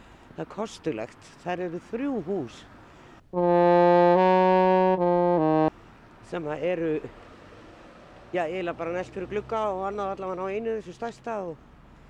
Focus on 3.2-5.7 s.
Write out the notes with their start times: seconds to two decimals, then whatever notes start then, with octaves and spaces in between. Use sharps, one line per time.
3.34 F3
4.15 F#3
4.98 F3
5.38 D#3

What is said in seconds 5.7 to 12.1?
sem eru, já, eiginlega bara næst fyrir glugga og annað allavega á einu þessu stærsta og,